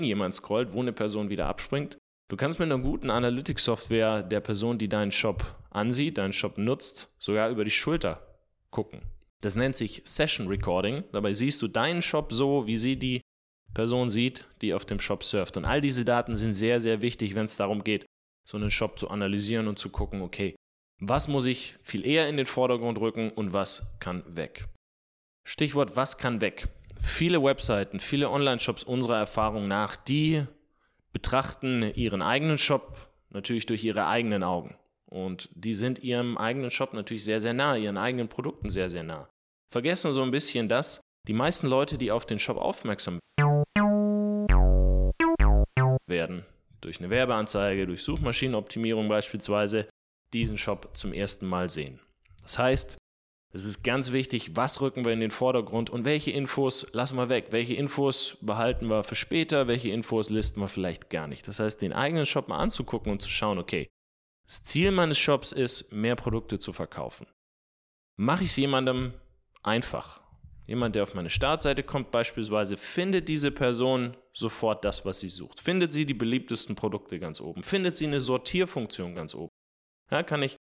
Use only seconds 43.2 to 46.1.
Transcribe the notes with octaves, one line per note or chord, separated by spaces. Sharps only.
D3
G#3
F#1
E4
G#1
C3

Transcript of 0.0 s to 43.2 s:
jemand scrollt, wo eine Person wieder abspringt. Du kannst mit einer guten Analytics-Software der Person, die deinen Shop ansieht, deinen Shop nutzt, sogar über die Schulter gucken. Das nennt sich Session Recording. Dabei siehst du deinen Shop so, wie sie die Person sieht, die auf dem Shop surft. Und all diese Daten sind sehr, sehr wichtig, wenn es darum geht, so einen Shop zu analysieren und zu gucken, okay, was muss ich viel eher in den Vordergrund rücken und was kann weg. Stichwort, was kann weg? Viele Webseiten, viele Online-Shops unserer Erfahrung nach, die betrachten ihren eigenen Shop natürlich durch ihre eigenen Augen. Und die sind ihrem eigenen Shop natürlich sehr, sehr nah, ihren eigenen Produkten sehr, sehr nah. Vergessen so ein bisschen, dass die meisten Leute, die auf den Shop aufmerksam